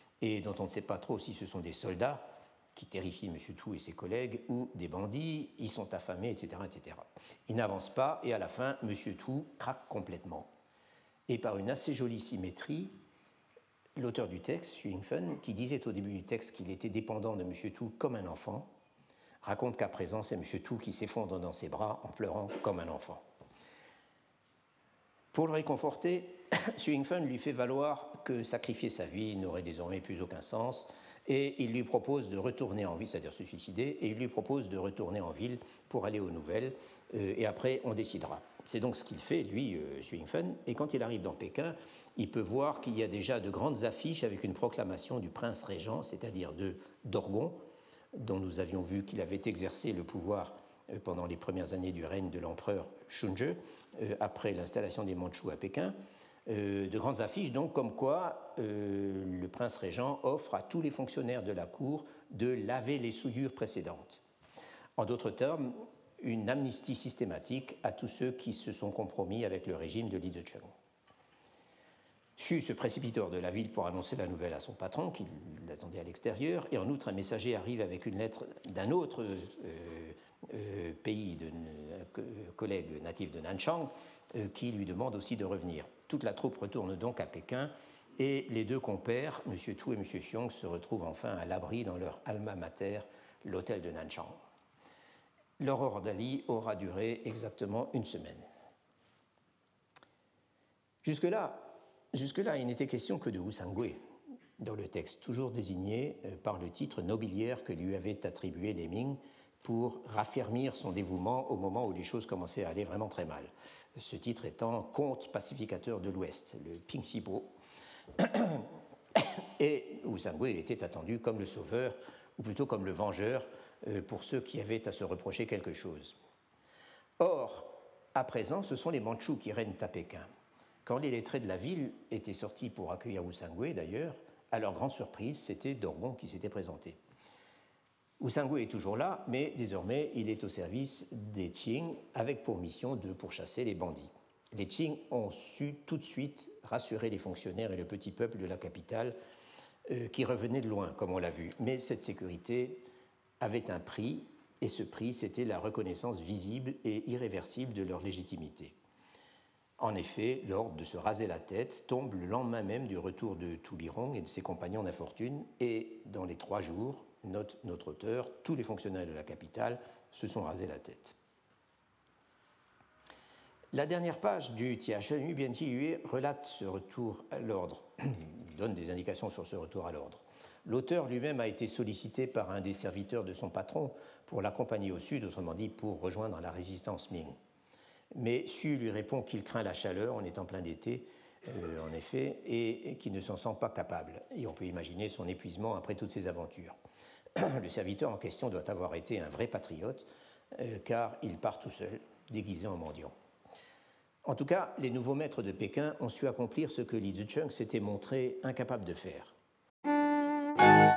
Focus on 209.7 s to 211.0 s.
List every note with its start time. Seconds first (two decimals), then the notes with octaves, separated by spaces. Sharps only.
209.86 D4
210.59 G#2 D#3 D#4 F#4 F#5 G#5 A5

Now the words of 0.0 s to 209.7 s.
et dont on ne sait pas trop si ce sont des soldats qui terrifient M. Tou et ses collègues ou des bandits, ils sont affamés, etc. etc. Ils n'avancent pas et à la fin, M. Tou craque complètement. Et par une assez jolie symétrie, l'auteur du texte, Xu Yingfen, qui disait au début du texte qu'il était dépendant de M. Tou comme un enfant, raconte qu'à présent, c'est M. Tou qui s'effondre dans ses bras en pleurant comme un enfant. Pour le réconforter, Xu Yingfen lui fait valoir que sacrifier sa vie n'aurait désormais plus aucun sens et il lui propose de retourner en ville, c'est-à-dire se suicider, et il lui propose de retourner en ville pour aller aux nouvelles, euh, et après on décidera. C'est donc ce qu'il fait, lui, euh, Xu Yingfen, et quand il arrive dans Pékin, il peut voir qu'il y a déjà de grandes affiches avec une proclamation du prince régent, c'est-à-dire de Dorgon, dont nous avions vu qu'il avait exercé le pouvoir euh, pendant les premières années du règne de l'empereur Shunzhe, euh, après l'installation des Mandchous à Pékin, euh, de grandes affiches donc comme quoi le prince régent offre à tous les fonctionnaires de la cour de laver les souillures précédentes. En d'autres termes, une amnistie systématique à tous ceux qui se sont compromis avec le régime de Li Zicheng. Xu se précipite hors de la ville pour annoncer la nouvelle à son patron, qui l'attendait à l'extérieur, et en outre, un messager arrive avec une lettre d'un autre euh, euh, pays, de euh, collègue natif de Nanchang, qui lui demande aussi de revenir. Toute la troupe retourne donc à Pékin, et les deux compères, M. Tu et M. Xiong, se retrouvent enfin à l'abri dans leur alma mater, l'hôtel de Nanchang. L'aurore d'Ali aura duré exactement une semaine. Jusque-là, Jusque-là, il n'était question que de Wusangwe dans le texte, toujours désigné euh, par le titre nobiliaire que lui avait attribué les Ming pour raffermir son dévouement au moment où les choses commençaient à aller vraiment très mal. Ce titre étant Comte pacificateur de l'Ouest, le Pingxibo. Et Wusangwe était attendu comme le sauveur, ou plutôt comme le vengeur, euh, pour ceux qui avaient à se reprocher quelque chose. Or, à présent, ce sont les Mandchous qui règnent à Pékin. Quand les lettrés de la ville étaient sortis pour accueillir Wusangwe, d'ailleurs, à leur grande surprise, c'était Dorgon qui s'était présenté. Wusangwe est toujours là, mais désormais il est au service des Qing avec pour mission de pourchasser les bandits. Les Qing ont su tout de suite rassurer les fonctionnaires et le petit peuple de la capitale euh, qui revenait de loin, comme on l'a vu. Mais cette sécurité avait un prix, et ce prix, c'était la reconnaissance visible et irréversible de leur légitimité. En effet, l'ordre de se raser la tête tombe le lendemain même du retour de Toubirong et de ses compagnons d'infortune, et dans les trois jours, note notre auteur, tous les fonctionnaires de la capitale se sont rasés la tête. La dernière page du Tiachen Yue relate ce retour à l'ordre, donne des indications sur ce retour à l'ordre. L'auteur lui-même a été sollicité par un des serviteurs de son patron pour l'accompagner au sud, autrement dit pour rejoindre la résistance Ming mais Su lui répond qu'il craint la chaleur, on est en plein d'été, euh, en effet, et, qu'il ne s'en sent pas capable. Et on peut imaginer son épuisement après toutes ces aventures. Le serviteur en question doit avoir été un vrai patriote, car il part tout seul, déguisé en mendiant. En tout cas, les nouveaux maîtres de Pékin ont su accomplir ce que Li Zicheng s'était montré incapable de faire.